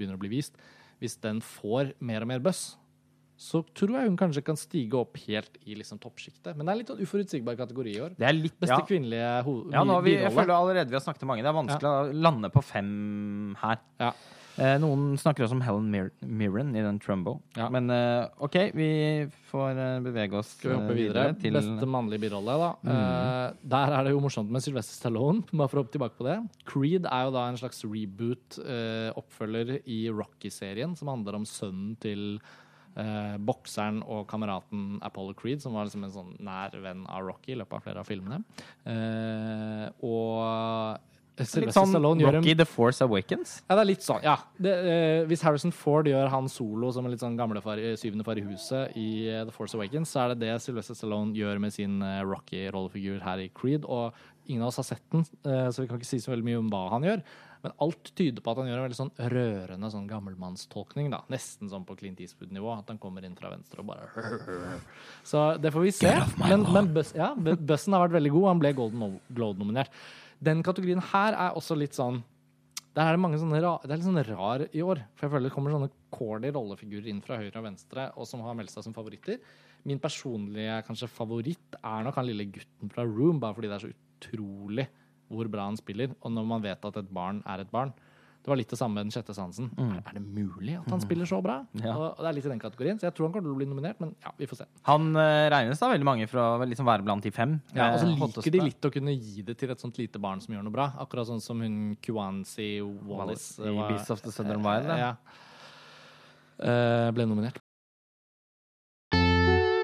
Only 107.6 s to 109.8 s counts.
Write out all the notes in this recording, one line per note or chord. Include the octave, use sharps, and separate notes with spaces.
F2 A4
F#4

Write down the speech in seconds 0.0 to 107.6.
begynner å bli vist, hvis den får mer og mer buzz, så tror jeg hun kanskje kan stige opp helt i liksom toppsjiktet. Men det er litt sånn uforutsigbar kategori i år. Det er litt Beste ja. kvinnelige hovedrolle. Ja, nå har vi, jeg føler allerede vi har snakket om mange. Det er vanskelig å lande på fem her. Ja. Eh, noen snakker også om Helen Mir Mirren i den Trumbo. Ja. Men eh, OK, vi får eh, bevege oss Skal vi hoppe videre, videre? til Beste mannlige birolle, da. Eh, der er det jo morsomt med Sylvester Stallone, bare for å hoppe tilbake på det. Creed er jo da en slags reboot-oppfølger i Rocky-serien, som handler om sønnen til eh, bokseren og kameraten Apollo Creed, som var liksom en sånn nær venn av Rocky i løpet av flere av filmene. Eh, og Litt sånn Rocky The Force Awakens. ja, det er litt sånn, ja. Det, eh, hvis Harrison Ford gjør han solo som en litt sånn gamle far, syvende far i huset i eh, The Force Awakens, så er det det Sylvester Stallone gjør med sin eh, Rocky-rollefigur her i Creed. Og ingen av oss har sett den, eh, så vi kan ikke si så veldig mye om hva han gjør. Men alt tyder på at han gjør en veldig sånn rørende sånn gammelmannstolkning. da. Nesten sånn på Clint Eastwood-nivå. At han kommer inn fra venstre og bare Så det får vi se. Men, men Buzz, ja, Bu- Bussen har vært veldig god. Han ble Golden Globe-nominert. Den kategorien her er også litt sånn Der er det mange sånne ra Det er litt sånn rar i år. For jeg føler det kommer sånne corny rollefigurer inn fra høyre og venstre, og som har meldt seg som favoritter. Min personlige kanskje favoritt er nok han lille gutten fra Room, bare fordi det er så utrolig hvor bra han spiller. Og når man vet at et barn er et barn. Det var litt det samme med Den sjette sansen. Er, er det mulig at han spiller så bra? Ja. Og, det er litt i den kategorien, så jeg tror han kommer til å bli nominert, men ja, vi får se. Han eh, regnes da veldig mange for å liksom være blant de fem. Ja, og så eh, liker hotteste. de litt å kunne gi det til et sånt lite barn som gjør noe bra. Akkurat sånn som hun Kuansi Wallis I Beasts of the Southern Wild, ja. ja. Eh, ble nominert.